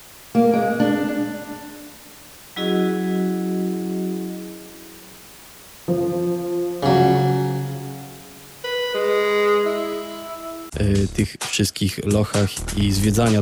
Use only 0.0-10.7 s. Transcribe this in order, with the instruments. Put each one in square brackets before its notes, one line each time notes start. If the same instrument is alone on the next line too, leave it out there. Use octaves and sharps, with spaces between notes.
[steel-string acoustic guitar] A#3
G#3
D4
[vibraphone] F#3 C#4 E4 F#4 G#4 D#5
[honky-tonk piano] F3
[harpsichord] C#3 F#3
[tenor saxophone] B4
G#3
E4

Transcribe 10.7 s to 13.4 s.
tych wszystkich lochach i zwiedzania